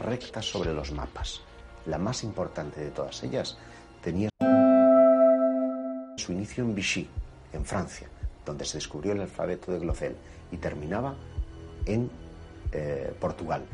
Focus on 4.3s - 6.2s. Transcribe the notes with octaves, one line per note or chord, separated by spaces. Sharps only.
C4 E5